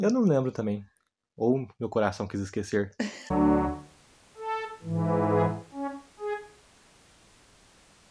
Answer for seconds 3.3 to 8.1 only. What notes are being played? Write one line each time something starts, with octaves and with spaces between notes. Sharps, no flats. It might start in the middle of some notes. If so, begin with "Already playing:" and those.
Already playing: D2 D3 F#3
A4
G#2 E3
G#4
C#4
G#4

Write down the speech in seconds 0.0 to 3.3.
Eu não lembro também. Ou meu coração quis esquecer.